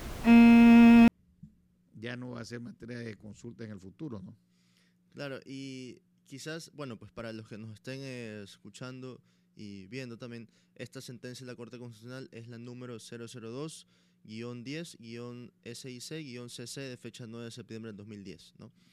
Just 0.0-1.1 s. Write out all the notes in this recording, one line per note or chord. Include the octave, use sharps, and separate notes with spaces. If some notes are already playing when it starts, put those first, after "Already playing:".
A#3